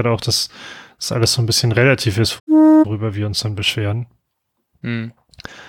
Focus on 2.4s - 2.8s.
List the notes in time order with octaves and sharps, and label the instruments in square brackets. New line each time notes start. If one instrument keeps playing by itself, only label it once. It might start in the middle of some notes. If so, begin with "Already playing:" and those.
[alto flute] D#4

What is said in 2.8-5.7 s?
worüber wir uns dann beschweren. Mhm.